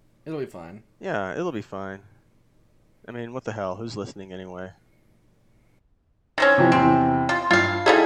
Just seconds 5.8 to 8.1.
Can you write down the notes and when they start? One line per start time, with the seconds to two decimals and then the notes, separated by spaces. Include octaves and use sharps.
6.38 D#3 C4 C#4 A#6
6.58 C3 E3 F3
6.72 E2 C3 C4
7.29 F4
7.51 G2 F4 F5
7.86 G3 D#4 E4 G#4 A4 F5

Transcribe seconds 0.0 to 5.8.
It'll be fine. Yeah, it'll be fine. I mean, what the hell? Who's listening anyway?